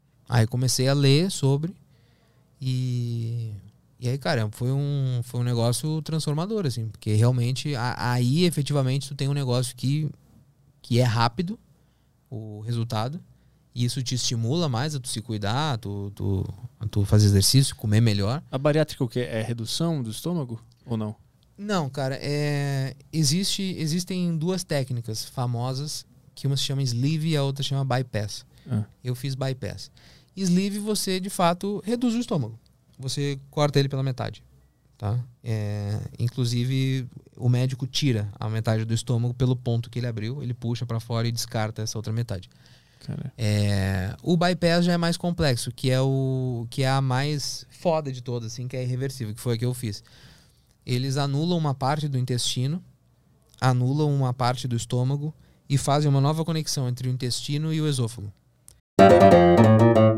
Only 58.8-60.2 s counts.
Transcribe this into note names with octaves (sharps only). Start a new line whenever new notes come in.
G2 G3
F2 F3
G2 G3
F2 F3
A#2
A2
A#2
A2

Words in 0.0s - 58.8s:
Aí comecei a ler sobre. E. E aí, cara, foi um, foi um negócio transformador, assim. Porque realmente, a- aí efetivamente, tu tem um negócio que, que é rápido, o resultado. E isso te estimula mais a tu se cuidar, a tu, tu, a tu fazer exercício, comer melhor. A bariátrica o quê? É redução do estômago ou não? Não, cara, é, existe, existem duas técnicas famosas, que uma se chama sleeve e a outra se chama bypass. Ah. Eu fiz bypass. Sleeve você, de fato, reduz o estômago. Você corta ele pela metade, tá? É, inclusive, o médico tira a metade do estômago pelo ponto que ele abriu, ele puxa pra fora e descarta essa outra metade. É, o bypass já é mais complexo, que é o que é a mais foda de todas, assim, que é irreversível, que foi a que eu fiz. Eles anulam uma parte do intestino, anulam uma parte do estômago e fazem uma nova conexão entre o intestino e o esôfago.